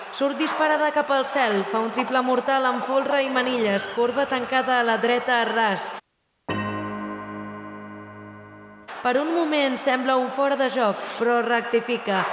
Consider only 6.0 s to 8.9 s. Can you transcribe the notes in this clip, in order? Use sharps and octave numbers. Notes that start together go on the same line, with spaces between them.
G#1 G#2 A#6 E7 F#7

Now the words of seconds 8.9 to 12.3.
Per un moment sembla un fora de joc, però rectifica.